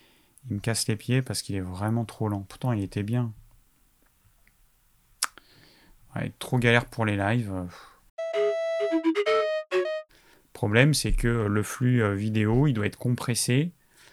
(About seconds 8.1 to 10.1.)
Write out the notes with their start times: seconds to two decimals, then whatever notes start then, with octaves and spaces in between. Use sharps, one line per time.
8.18 E5
8.34 G#4 E5
8.80 G#4
8.91 E4
9.03 E4
9.15 G#4
9.26 A4 D#5
9.72 F#4 C#5
9.85 D#5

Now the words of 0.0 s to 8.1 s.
Il me casse les pieds parce qu'il est vraiment trop lent. Pourtant, il était bien. Ouais, trop galère pour les lives.